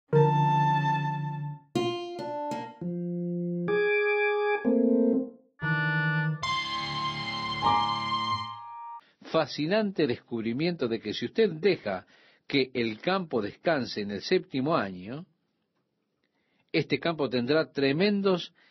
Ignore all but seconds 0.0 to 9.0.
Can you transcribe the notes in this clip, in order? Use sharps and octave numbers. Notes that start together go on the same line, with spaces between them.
D3 F3 C#4 A#4 A5
F4
D4
A#3
F3
G#4 G#5 D6
A3 A#3 C4
D#3 E3 D4
A2 F5 C6
G#5 A#5 D6